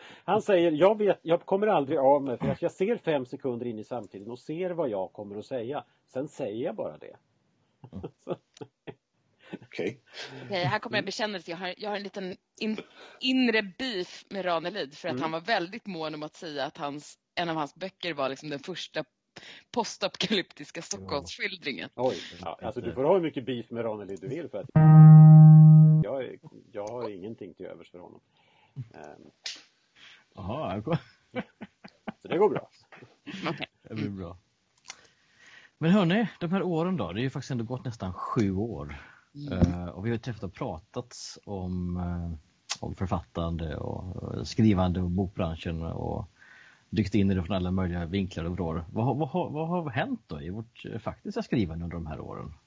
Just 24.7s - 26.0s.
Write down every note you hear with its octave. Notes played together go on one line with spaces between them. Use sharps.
D#3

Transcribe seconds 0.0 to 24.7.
Han säger, jag, vet, jag kommer aldrig av mig för att jag ser fem sekunder in i samtiden och ser vad jag kommer att säga. Sen säger jag bara det. Mm. Okej. Okay. Okay, här kommer en bekännelse. Jag har, jag har en liten in, inre beef med Ranelid för att mm. han var väldigt mån om att säga att hans, en av hans böcker var liksom den första postapokalyptiska Stockholmsskildringen. Oj, ja, alltså du får ha hur mycket beef med Ranelid du vill för att